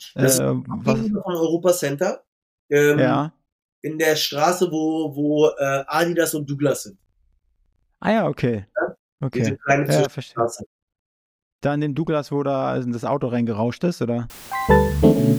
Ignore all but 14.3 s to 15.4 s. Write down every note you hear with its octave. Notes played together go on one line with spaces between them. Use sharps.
G5 C6 B6
D2 G3 A4 B4 A5 A6
D2
D#3 F3 G#3 A3 C4 D4
B2 D3 A3 C#4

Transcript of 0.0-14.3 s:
Das äh, was, vom Europa Center. Ähm, ja. In der Straße, wo, wo äh, Adidas und Douglas sind. Ah ja, okay. Diese Okay. kleine Ja. Zwischenstraße. Da in dem Douglas, wo da das Auto reingerauscht ist, oder?